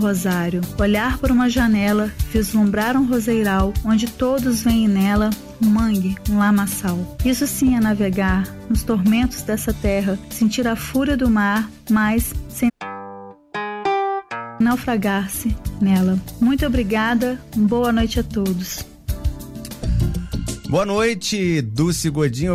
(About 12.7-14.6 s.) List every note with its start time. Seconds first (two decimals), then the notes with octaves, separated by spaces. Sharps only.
12.81 G2
13.54 G#3
13.85 G4
14.31 A#2